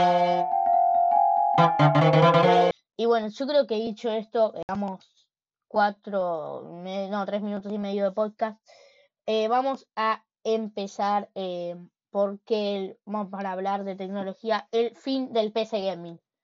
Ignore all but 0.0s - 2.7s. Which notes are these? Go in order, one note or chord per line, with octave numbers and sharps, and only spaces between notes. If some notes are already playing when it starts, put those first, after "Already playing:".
Already playing: F3 A5
F5
F#5
G5
F5
F#5
F5
G#5
G5
G#5
G5
E3 G#5
D3 E5
D3
D#3 C5
D#3 C5
E3 B4
E3
F3 A#4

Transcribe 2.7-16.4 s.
Y bueno, yo creo que he dicho esto, digamos, cuatro, no, tres minutos y medio de podcast. Eh, vamos a empezar porque vamos para hablar de tecnología, el fin del PC Gaming.